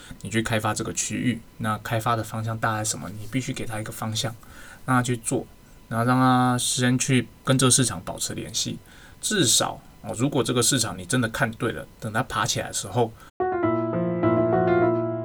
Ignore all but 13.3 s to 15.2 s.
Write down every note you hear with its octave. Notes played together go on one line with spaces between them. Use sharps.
F#4
F4
A#2 E4
F3
A#2 E4
E4
F3 F#4
F4
A#2 E4